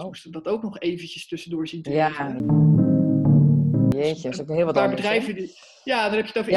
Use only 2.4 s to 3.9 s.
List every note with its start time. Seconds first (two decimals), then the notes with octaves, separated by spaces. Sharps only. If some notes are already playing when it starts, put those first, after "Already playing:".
Already playing: A#2 A3 D4
2.49 D#3
2.74 A2 F#3 G3 C4 D#4
2.91 D#3
3.08 D3
3.24 A2 D3 F#3 A#3
3.74 A#2 G3 C4 D#4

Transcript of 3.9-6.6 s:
jeetje, Dus dat is een ook heel wat anders, bedrijven die, ja, dan heb je het over Ja.